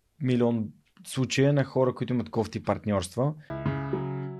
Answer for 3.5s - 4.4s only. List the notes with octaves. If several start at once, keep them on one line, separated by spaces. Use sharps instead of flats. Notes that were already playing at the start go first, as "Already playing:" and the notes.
Already playing: C#2 E4
C#3
F#3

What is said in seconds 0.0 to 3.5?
милион случая на хора, които имат кофти партньорства,